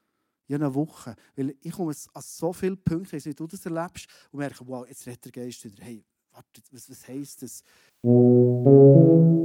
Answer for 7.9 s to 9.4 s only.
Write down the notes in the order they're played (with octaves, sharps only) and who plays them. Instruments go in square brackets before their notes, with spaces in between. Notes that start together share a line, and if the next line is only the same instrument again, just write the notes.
[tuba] B2
C#3
E3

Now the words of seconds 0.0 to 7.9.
Ich habe eine Woche. Weil ich komme an so viele Punkte, wie du das erlebst, und merke, wow, jetzt redet der Geist wieder. Hey, warte, was, was heisst das?